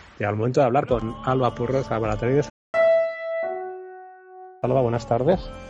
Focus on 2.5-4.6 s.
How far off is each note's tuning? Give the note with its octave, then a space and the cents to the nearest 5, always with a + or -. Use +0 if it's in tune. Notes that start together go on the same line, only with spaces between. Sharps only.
E5 -5
F#4 +5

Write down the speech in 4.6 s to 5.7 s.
Alba, buenas tardes.